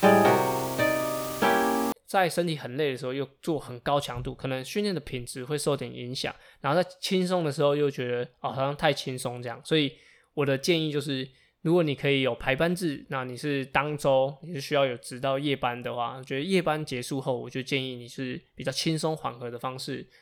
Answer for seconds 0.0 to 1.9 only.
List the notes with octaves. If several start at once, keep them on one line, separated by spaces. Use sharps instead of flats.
A2 G3 G#3 D5
C3 F#4 A#4
D#4 D5
A#3 C#4 E4 G4